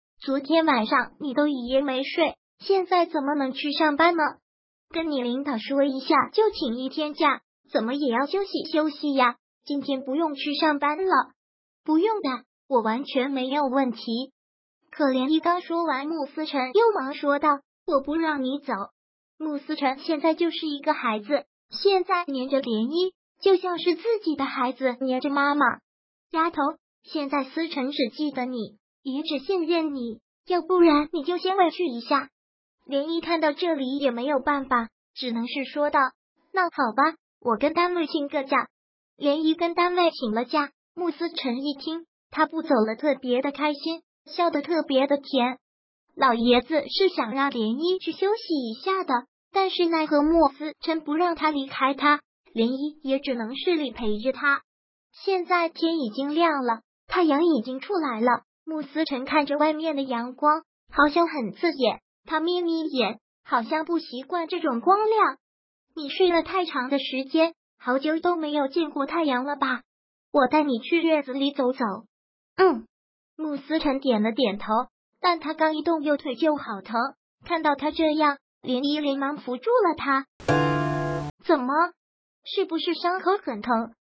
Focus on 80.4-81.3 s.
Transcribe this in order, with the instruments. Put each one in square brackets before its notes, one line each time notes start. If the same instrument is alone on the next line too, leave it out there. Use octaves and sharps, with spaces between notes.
[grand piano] D3 [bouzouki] E3 F4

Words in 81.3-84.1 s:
怎么？是不是伤口很疼？